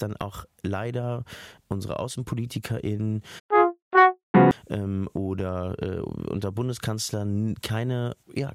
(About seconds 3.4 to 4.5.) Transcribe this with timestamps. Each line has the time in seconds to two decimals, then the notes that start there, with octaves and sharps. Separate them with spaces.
3.52 F4 G#4
3.93 F#4
4.34 C#3 F3 B3 F#4 B4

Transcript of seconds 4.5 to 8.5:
ähm, oder äh, unser Bundeskanzler keine ja,